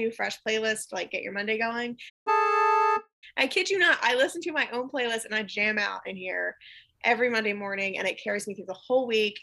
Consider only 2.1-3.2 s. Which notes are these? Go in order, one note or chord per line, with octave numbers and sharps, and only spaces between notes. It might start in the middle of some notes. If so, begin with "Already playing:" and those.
G#4 A4 A5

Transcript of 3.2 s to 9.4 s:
I kid you not, I listen to my own playlist and I jam out in here every Monday morning and it carries me through the whole week.